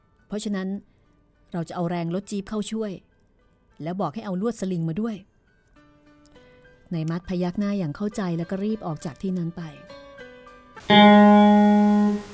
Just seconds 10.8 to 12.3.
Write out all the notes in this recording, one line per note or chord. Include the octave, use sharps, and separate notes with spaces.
G#3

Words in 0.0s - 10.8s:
เพราะฉะนั้นเราจะเอาแรงรถจี๊ปเข้าช่วยแล้วบอกให้เอาลวดสลิงมาด้วยในมัดพยักหน้าอย่างเข้าใจแล้วก็รีบออกจากที่นั้นไป